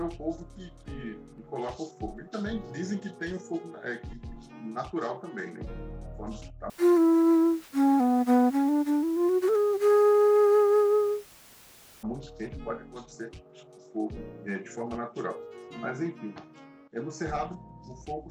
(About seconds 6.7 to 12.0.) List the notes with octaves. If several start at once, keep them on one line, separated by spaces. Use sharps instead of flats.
F4
E4
C#4
B3
B3
C#4
D4
D4
E4
F4
F#4
F#4
A4
G#4
G4
G#4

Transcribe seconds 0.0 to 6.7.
é o povo que, que, que, coloca o fogo. E também dizem que tem o fogo é, que, natural também, né? Quando está